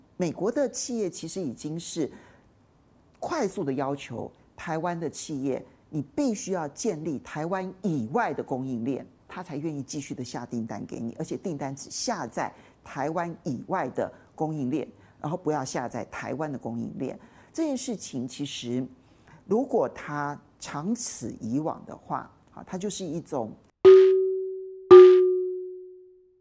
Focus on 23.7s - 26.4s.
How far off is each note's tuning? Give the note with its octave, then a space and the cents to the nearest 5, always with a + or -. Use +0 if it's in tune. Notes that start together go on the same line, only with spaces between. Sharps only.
F#4 +40
F#4 -15